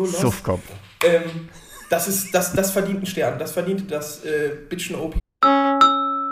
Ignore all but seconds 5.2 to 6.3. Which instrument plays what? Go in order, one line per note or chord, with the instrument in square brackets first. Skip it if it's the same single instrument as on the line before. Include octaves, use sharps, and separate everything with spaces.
[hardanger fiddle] C#4 [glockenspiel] E6
[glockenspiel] E6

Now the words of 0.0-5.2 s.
lost. Suffkopf. Ähm, das, ist, das, das verdient einen Stern. Das verdient das äh, Bitchen OP